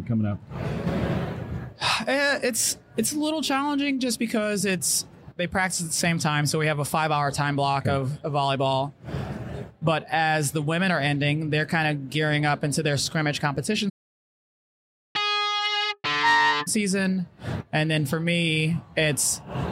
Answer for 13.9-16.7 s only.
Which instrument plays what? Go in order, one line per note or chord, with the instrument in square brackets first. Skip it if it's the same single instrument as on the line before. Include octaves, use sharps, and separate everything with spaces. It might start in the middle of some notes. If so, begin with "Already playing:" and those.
[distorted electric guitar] G#4
D3
[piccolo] A#5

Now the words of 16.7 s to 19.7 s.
season. And then for me, it's